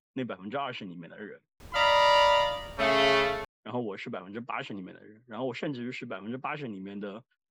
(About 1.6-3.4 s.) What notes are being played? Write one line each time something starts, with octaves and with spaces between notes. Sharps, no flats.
D5 D#5 F5 A#5 B5
C#3 A3